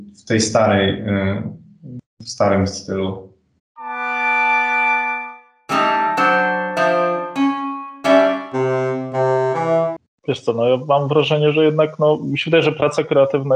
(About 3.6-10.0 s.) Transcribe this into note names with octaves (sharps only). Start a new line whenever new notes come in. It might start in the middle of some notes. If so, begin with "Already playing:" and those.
B3 A5 D6
E3 G3 A3 C#4 D#4
F#3 D4 F#4 C5
F3 D4 C5 E5
C#4
G3 C#4 D4 F#4 D5 E5
C3
C3
E3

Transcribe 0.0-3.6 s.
w tej starej, y, w starym stylu.